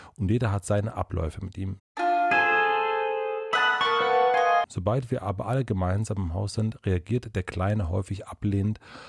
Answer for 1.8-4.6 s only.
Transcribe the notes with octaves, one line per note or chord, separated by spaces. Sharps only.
D4 F4
G#4 A4 C5 G#5
E5 F#5 A5 B5 D#6
A#3 A5 C#6
B4 F#5
D#5 F5 G#5 C6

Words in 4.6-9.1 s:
Sobald wir aber alle gemeinsam im Haus sind, reagiert der Kleine häufig ablehnend